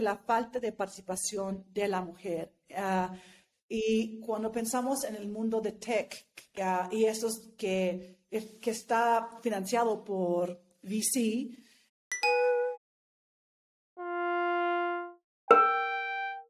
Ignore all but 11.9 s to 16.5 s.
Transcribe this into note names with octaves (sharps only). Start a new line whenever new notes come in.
B6
B4 G#5
F4
A#4 G5